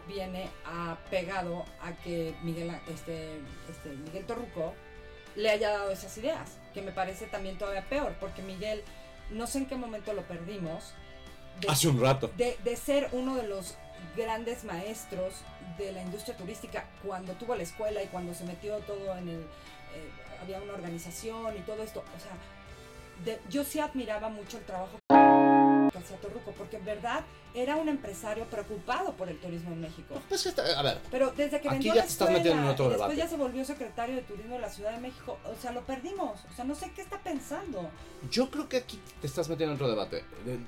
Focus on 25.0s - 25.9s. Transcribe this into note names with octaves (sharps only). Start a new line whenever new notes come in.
C#3 D#4 G#5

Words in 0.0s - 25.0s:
viene apegado a que Miguel, este, este, Miguel Torruco le haya dado esas ideas, que me parece también todavía peor, porque Miguel, no sé en qué momento lo perdimos. de- Hace un rato. de, de ser uno de los grandes maestros de la industria turística cuando tuvo la escuela y cuando se metió todo en el... eh, había una organización y todo esto. O sea, de- yo sí admiraba mucho el trabajo